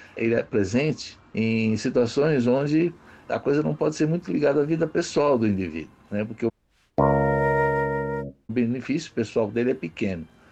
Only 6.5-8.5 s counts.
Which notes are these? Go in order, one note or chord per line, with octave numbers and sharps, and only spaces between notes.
C#2 A#4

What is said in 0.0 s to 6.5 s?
ele é presente em situações onde a coisa não pode ser muito ligada à vida pessoal do indivíduo, né, porque o